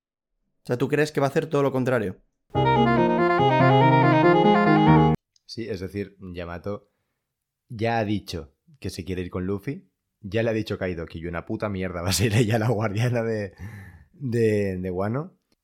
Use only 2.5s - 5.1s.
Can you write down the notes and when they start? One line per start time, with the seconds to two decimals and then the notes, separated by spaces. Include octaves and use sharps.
2.55 C2 G#4
2.65 A#4
2.76 A#3 G#4
2.86 F4
2.97 F3 D#4
3.08 D#4
3.18 F3 F4
3.29 F4
3.39 C3 G#4
3.50 D#4
3.60 C3 F4
3.70 G#4
3.81 D#3 A#4
3.91 A#4
4.02 D#3 F4
4.13 D#4
4.23 F3 F4
4.34 G#4
4.44 G#3 G#4
4.55 F4
4.66 D#3 F4
4.77 G#4
4.87 D#2 A#4
4.97 G#4